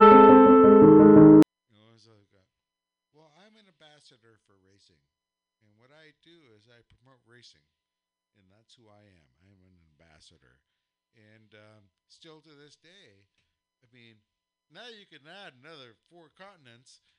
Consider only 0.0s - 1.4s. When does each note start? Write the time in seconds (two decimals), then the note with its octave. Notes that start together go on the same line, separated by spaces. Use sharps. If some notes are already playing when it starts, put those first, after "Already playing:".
Already playing: G#3 A4
0.11 C4
0.29 C4
0.46 C4
0.64 G#3
0.82 D#3
0.99 G#3
1.16 D#3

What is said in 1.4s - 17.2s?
You know, I was like, uh, well, I'm an ambassador for racing, and what I do is I promote racing, and that's who I am. I'm an ambassador, and um, still to this day, I mean, now you can add another four continents,